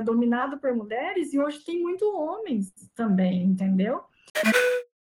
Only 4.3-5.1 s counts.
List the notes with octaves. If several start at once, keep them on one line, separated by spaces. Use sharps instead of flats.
D#5
A3
B4